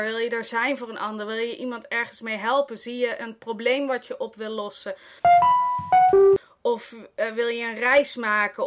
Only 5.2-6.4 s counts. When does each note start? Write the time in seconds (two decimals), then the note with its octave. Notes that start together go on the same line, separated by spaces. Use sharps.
5.25 F5
5.42 B5
5.92 F#5
6.13 G4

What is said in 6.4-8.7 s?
Of uh, wil je een reis maken?